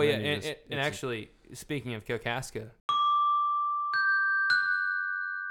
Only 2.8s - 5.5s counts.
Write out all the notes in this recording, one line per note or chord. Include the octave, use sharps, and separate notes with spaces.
D6
G6
F#6